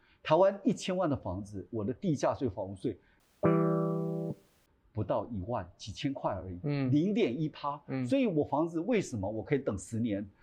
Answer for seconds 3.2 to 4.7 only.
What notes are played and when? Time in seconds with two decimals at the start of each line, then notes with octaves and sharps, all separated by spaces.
3.43 E3 G3 D5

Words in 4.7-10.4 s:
不到一万，几千块而已，嗯零点一趴。嗯所以我房子为什么我可以等十年？